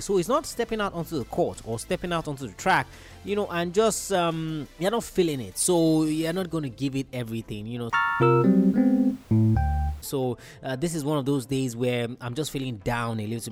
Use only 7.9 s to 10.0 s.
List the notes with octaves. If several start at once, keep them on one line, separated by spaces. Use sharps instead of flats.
A#5 C#6 E6 F6 A6
C3 F4 A#4 E6
F#3 G3 C4
G#3 B3 C4
A2
D2 G5